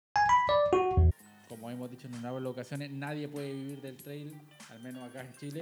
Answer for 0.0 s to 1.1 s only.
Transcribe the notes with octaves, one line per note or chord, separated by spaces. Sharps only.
G#5
B5
D5
F#4
E2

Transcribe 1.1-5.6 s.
como hemos dicho en una ocasiones, nadie puede vivir del trail, al menos acá en Chile.